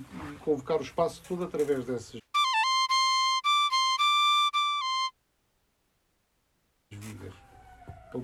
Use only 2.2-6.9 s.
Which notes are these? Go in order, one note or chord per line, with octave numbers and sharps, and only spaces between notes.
D6
C6
A5
C6
C6
D6
C6
D6
D6
C6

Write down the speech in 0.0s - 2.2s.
e convocar o espaço todo através dessas